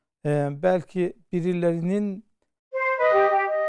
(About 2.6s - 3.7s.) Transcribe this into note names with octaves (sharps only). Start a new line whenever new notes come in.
C5
B4 D#5
G4
G4
D#5